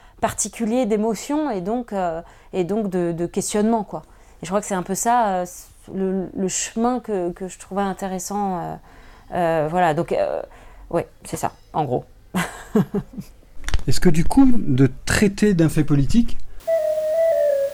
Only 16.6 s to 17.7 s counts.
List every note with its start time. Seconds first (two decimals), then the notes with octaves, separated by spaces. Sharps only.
16.67 E5
16.78 D#5
16.96 D#5
17.14 E5
17.32 D5
17.49 C#5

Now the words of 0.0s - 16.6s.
particulier d'émotion et donc, euh, et donc de, questionnement. Quoi. Et je crois que c'est un peu ça euh, le, chemin que, je trouvais intéressant. voilà, donc, ouais, c'est ça, en gros. Est-ce que du coup, de traiter d'un fait politique,